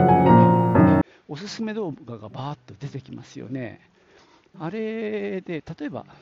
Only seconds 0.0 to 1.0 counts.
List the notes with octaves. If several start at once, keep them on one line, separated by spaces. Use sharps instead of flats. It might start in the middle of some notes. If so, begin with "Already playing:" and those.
Already playing: F#2 C#3 F3 F#5
G#5
A#2 F3 A#5
F#2 D#3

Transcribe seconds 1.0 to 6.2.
おすすめ動画がバーッと出てきますよね。あれで、例えば